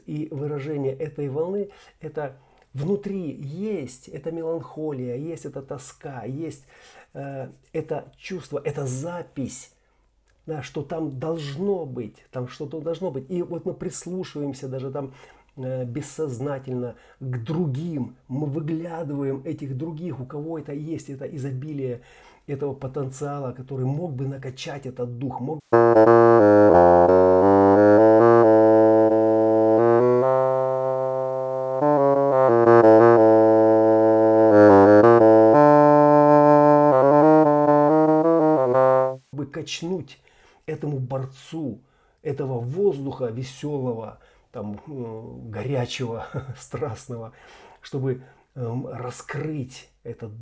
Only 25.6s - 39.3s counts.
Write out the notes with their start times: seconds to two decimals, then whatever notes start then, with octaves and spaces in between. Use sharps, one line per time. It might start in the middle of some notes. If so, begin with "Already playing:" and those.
25.72 A#2
25.95 A2
26.06 A#2
26.39 G#2
26.70 E2
26.74 F2
27.08 F#2
27.42 G2
27.76 G#2
27.98 A2
28.20 A#2
28.43 A2
29.10 A2
29.78 A#2
30.00 B2
30.23 C3
31.81 D3
31.98 C#3
32.15 C#3
32.32 C3
32.49 A#2
32.66 A#2
32.83 A2
33.00 A#2
33.17 A2
34.51 G#2
34.69 G2
34.86 G#2
35.03 A#2
35.20 A2
35.54 D3
36.92 C3
37.02 C#3
37.12 D3
37.23 D#3
37.45 D3
37.67 D3
37.89 D#3
38.07 D#3
38.24 E3
38.40 D#3
38.57 C3
38.66 B2
38.74 C3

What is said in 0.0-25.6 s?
и выражение этой волны– это внутри есть эта меланхолия, есть эта тоска, есть это чувство, это запись, да, что там должно быть, там что-то должно быть. И вот мы прислушиваемся даже там э, бессознательно к другим, мы выглядываем этих других, у кого это есть, это изобилие этого потенциала, который мог бы накачать этот дух, мог